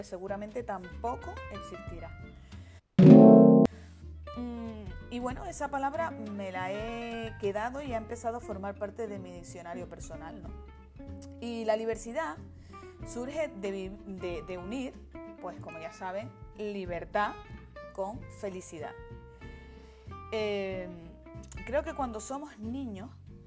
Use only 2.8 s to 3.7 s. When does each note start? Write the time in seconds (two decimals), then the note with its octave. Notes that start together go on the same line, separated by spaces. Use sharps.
2.99 F#3
3.02 D#3
3.06 C4
3.10 A3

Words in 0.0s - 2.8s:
seguramente tampoco existirá.